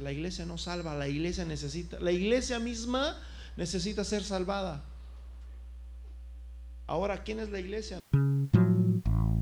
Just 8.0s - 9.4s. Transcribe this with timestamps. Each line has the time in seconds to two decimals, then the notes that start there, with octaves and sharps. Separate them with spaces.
8.13 C#3
8.53 A2 F3 F#3
9.06 A1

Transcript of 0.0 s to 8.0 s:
La iglesia no salva, la iglesia necesita, la iglesia misma necesita ser salvada. Ahora, ¿quién es la iglesia?